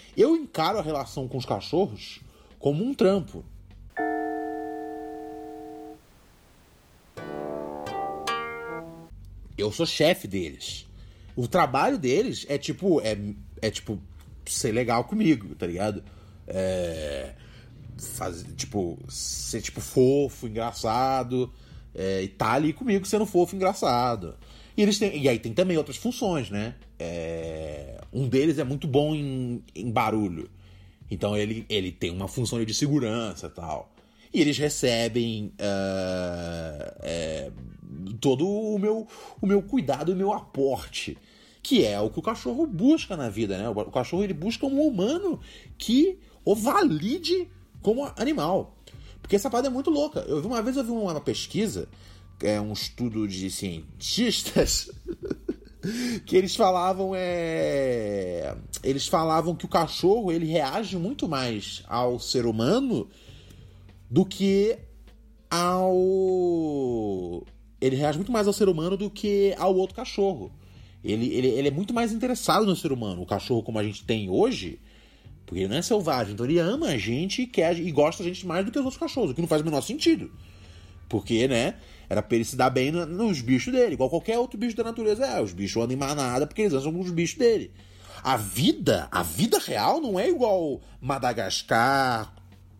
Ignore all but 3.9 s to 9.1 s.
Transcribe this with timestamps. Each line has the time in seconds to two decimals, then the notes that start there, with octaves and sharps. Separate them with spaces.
3.97 D#4 A4 F5 F#5 A6
7.17 D2 E3
7.86 D#2 G4
8.27 A#3
8.68 E3